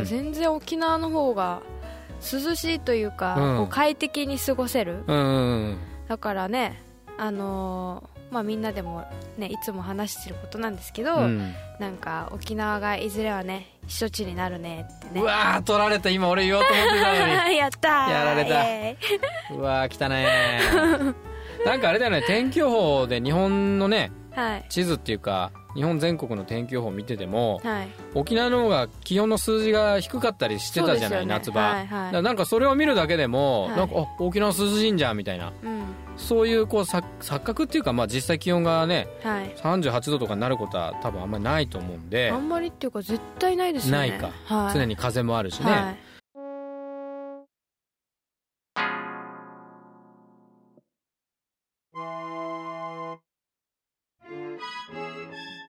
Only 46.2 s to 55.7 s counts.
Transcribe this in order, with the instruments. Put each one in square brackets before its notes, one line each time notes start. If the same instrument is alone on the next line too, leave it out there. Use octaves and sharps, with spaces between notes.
[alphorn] C#4
[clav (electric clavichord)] B2 F3 G#3 C#4 F4 G#4
[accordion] E3 C6
[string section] D3 F4
B5 D#6 F#6 G#6
E2 C#4 G#4 E6
A5 G#6 A6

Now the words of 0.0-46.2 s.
全然沖縄の方が涼しいというか、うん。こう快適に過ごせる。うんうんうん。だからねあのーまあみんなでもねいつも話してることなんですけど、うん。なんか沖縄がいずれはね避暑地になるねってね。うわー取られた。今俺言おうと思ってたのに。やったーやられた。うわー来たね。ーなんかあれだよね天気予報で日本のねはい。地図っていうか日本全国の天気予報見ててもはい。沖縄の方が気温の数字が低かったりしてたじゃない、ね。夏場、はいはい。なんかそれを見るだけでも、はい。なんかあ沖縄涼しいんじゃんみたいな。うんそういうこう錯錯覚っていうか、まあ、実際気温がねはい。38度とかになることは多分あんまりないと思うんで。あんまりっていうか絶対ないですよね。ないか、はい、常に風もあるしね、はい。